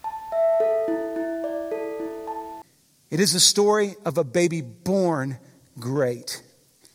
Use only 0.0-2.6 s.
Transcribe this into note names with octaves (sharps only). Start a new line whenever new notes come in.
A5
E5
A4
E4
E4
D5
A4
E4
A5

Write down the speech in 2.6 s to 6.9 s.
It is the story of a baby born great,